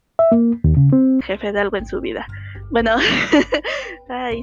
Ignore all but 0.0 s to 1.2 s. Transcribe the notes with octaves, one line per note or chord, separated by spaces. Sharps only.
E5
A#3
D#2
C#3
C4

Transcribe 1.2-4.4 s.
jefe de algo en su vida. Bueno, ay,